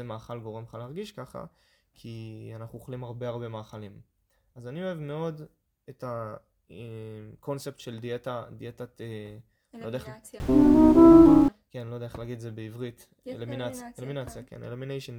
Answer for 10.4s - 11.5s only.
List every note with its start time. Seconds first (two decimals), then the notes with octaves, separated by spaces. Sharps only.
10.48 C3 D4
10.64 B2
10.74 B2 D#4
10.95 C3 E4
11.11 D#3
11.26 D#3 C#4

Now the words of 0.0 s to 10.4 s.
מאכל גורם לך להרגיש ככה, כי אנחנו אוכלים הרבה הרבה מאכלים. אז אני אוהב מאוד את הקונספט של דיאטה, דיאטת... אלמינציה.